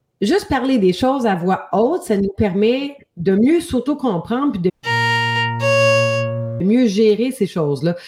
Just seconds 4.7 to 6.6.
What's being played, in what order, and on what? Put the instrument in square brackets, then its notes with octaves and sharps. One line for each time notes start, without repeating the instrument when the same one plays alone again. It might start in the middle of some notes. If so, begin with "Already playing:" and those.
[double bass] A#2 [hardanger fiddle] A#4
[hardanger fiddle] C#5